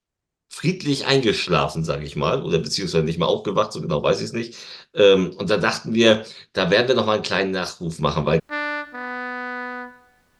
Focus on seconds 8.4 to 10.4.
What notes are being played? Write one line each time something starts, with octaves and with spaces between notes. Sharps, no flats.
D4
B3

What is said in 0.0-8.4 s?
friedlich eingeschlafen, sage ich mal, oder beziehungsweise nicht mal aufgewacht, so genau weiß ich es nicht. Ähm, und da dachten wir, da werden wir noch mal einen kleinen Nachruf machen, weil